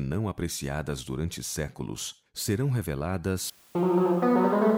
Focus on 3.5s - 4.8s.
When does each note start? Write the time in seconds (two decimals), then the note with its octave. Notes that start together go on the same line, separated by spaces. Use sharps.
3.75 F3
3.83 F#3
3.90 F3
3.97 F#3
4.05 F3
4.22 B3
4.36 F#3
4.44 G3
4.52 G#3
4.61 A3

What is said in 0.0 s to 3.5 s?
não apreciadas durante séculos serão reveladas